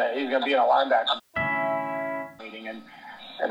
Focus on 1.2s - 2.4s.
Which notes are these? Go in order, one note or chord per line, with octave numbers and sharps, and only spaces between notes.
E2 A2 D3 C#4 E4 E5